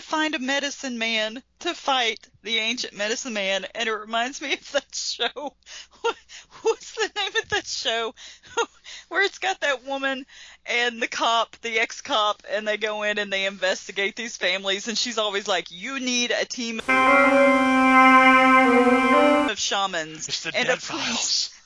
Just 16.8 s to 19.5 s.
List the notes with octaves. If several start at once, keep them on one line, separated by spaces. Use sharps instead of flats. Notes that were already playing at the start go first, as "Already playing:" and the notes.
C4
C#4
C4
B3
C4
D4